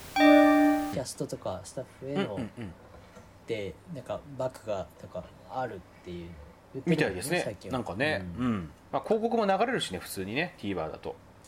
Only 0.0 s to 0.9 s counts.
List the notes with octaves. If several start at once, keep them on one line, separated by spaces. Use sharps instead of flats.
D4 D#5 G5